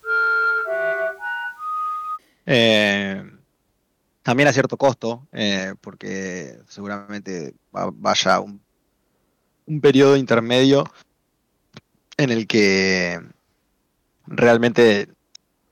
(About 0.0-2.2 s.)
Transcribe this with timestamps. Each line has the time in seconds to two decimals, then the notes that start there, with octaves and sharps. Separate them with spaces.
0.03 A4 E6 F6 G6
0.65 F#4 G4 E5
1.19 G#5 A#5 F#6
1.56 D#6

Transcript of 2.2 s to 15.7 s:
Eh, también a cierto costo, eh, porque seguramente vaya un, un periodo intermedio en el que realmente